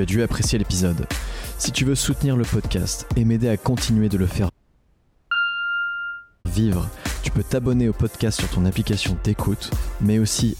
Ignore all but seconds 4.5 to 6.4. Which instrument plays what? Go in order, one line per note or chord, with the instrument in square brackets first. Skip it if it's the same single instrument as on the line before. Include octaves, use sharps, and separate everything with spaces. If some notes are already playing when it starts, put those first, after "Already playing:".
[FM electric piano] F6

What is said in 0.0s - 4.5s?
as dû apprécier l'épisode. Si tu veux soutenir le podcast et m'aider à continuer de le faire